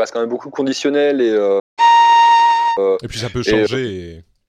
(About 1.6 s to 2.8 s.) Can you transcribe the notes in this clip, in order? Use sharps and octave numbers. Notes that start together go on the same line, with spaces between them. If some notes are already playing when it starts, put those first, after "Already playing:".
A#5